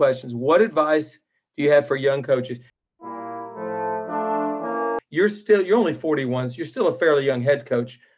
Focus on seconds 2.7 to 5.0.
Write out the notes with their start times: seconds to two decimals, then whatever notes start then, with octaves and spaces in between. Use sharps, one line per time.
3.01 A#2 G3 A#3 E4
3.54 A2 F3 A3
4.07 F3 A3 D4
4.60 E3 A#3 C#4